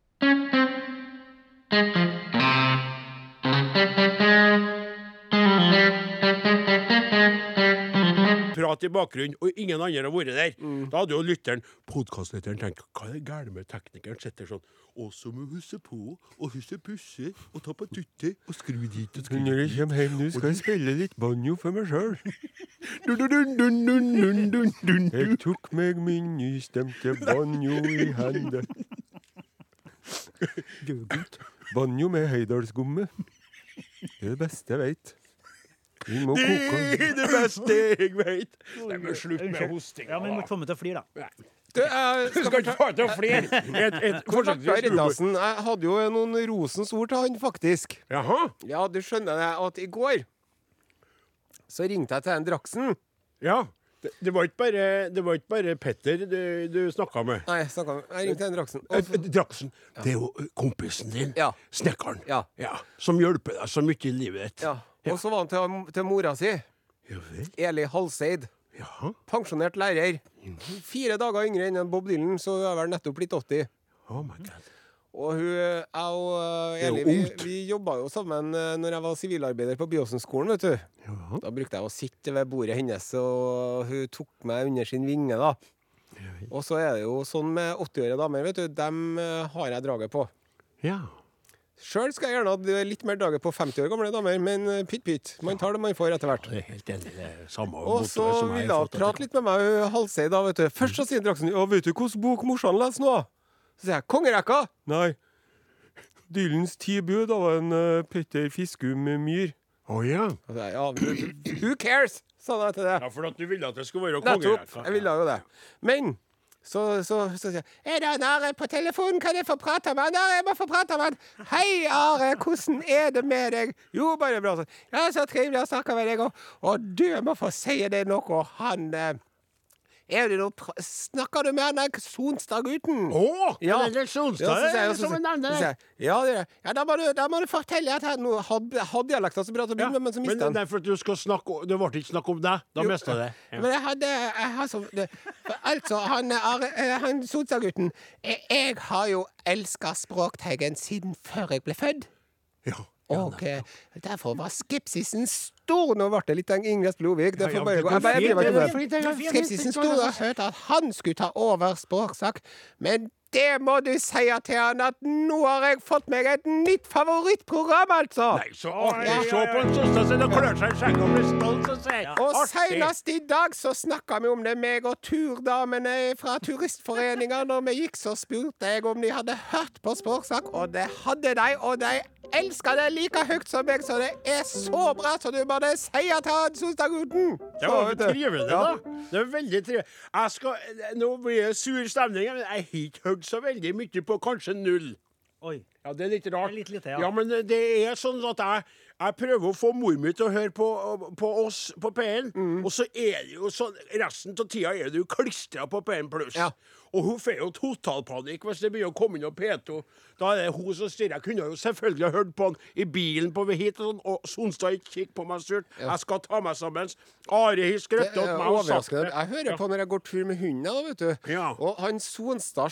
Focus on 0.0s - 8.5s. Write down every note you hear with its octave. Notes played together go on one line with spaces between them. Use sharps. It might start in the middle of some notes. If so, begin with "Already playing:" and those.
C#4
C4
G#3
F3
A#2
C3
C3
C#3
G3
G3
G#3
G#3
G3
F3
G3
G3
G#3
G3
A#3
G#3
G3
G3
F3
G3
G#3